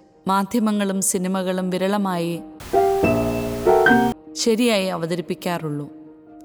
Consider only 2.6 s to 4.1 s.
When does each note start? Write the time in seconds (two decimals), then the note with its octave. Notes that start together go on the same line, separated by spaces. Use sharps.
2.73 G4 F5
3.03 A#1 E5 E7
3.66 F#4 A4 A#4 E5 F#5 G5
3.86 C3 A#3 F#5 G6